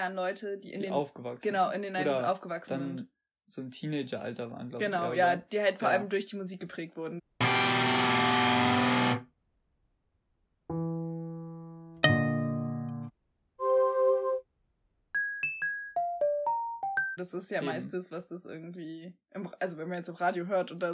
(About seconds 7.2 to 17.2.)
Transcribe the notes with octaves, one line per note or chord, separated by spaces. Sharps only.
B2 G4
E3
A#2 D3 D#5
G4 C5 C6
G#6
E7
G#6
F5
D5
A#5
G5
G6